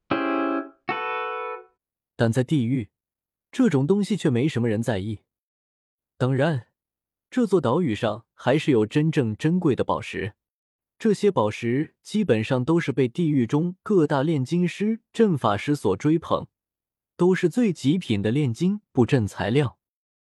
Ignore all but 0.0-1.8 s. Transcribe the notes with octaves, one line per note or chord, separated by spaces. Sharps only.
C#4 E4 G4 G#4 C5
F#4 A4 B4